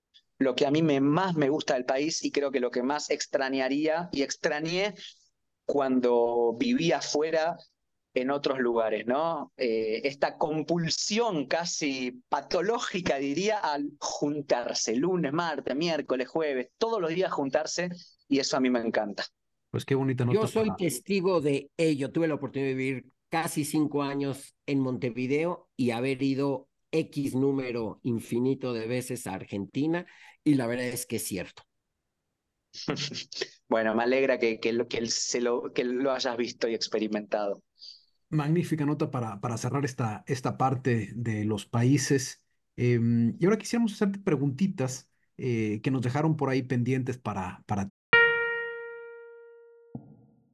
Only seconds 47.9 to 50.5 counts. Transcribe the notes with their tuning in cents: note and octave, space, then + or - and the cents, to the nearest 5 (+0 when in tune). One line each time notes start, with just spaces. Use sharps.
A#4 +5